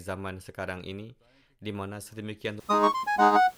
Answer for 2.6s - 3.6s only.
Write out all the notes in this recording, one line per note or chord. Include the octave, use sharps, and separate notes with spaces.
G#3 D#4 G#4 D#6
C#6
C6
G#5
G#3 D#4 G#4 F#5
F#5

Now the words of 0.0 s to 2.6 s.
zaman sekarang ini, di mana sedemikian